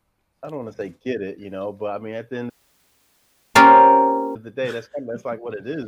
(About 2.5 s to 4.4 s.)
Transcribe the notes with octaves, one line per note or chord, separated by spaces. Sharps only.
A#3 C#4 F4 G4 A#4 C5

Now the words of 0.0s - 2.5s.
I don't want to say get it, you know, but I mean, at the end